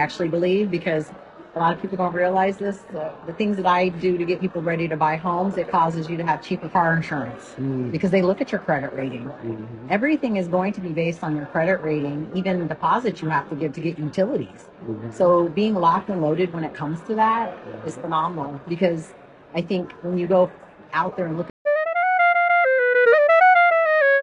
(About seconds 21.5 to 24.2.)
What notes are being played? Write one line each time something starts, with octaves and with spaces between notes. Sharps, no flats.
D5
D#5
E5
F5
F#5
F5
F5
F5
C5
B4
B4
A#4
D#5
D5
E5
F#5
F5
E5
D#5
C#5